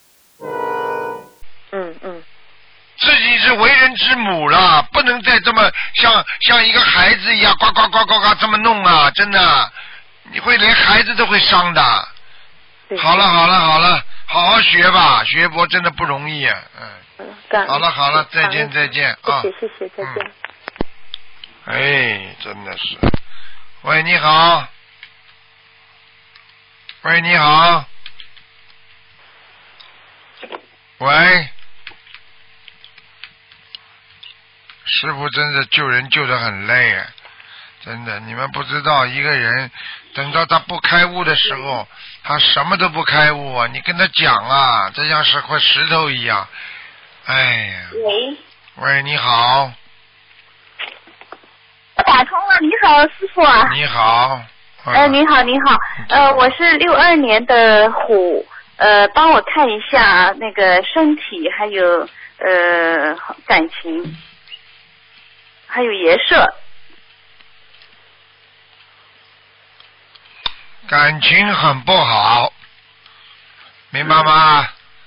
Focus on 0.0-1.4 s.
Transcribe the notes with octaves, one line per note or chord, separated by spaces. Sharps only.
B1 G#2 D3 G#3 A#4 B4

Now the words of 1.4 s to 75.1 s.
嗯嗯自己是为人之母了，不能再这么像像一个孩子一样呱呱呱呱呱这么弄啊！真的，你会连孩子都会伤的。对。好了好了好了，好好学吧，学佛真的不容易啊。嗯，嗯，感恩好了好了，再见再见啊。谢谢谢谢，再见。嗯哎，真的是。喂，你好。喂，你好。喂。师傅真的救人救得很累啊，真的，你们不知道一个人等到他不开悟的时候，他什么都不开悟啊！你跟他讲啊，这像是块石头一样。哎呀，喂，喂，你好，我打通了，你好，师傅啊。你好。呃，你好，你好，呃，我是六二年的虎，呃，帮我看一下那个身体，还有呃感情，还有颜色。感情很不好，明白吗？